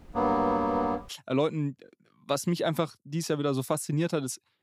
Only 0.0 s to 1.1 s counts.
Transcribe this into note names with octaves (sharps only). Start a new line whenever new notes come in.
G2 F#3 A#3 B3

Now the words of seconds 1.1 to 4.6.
an Leuten, was mich einfach dieses Jahr wieder so fasziniert hat, ist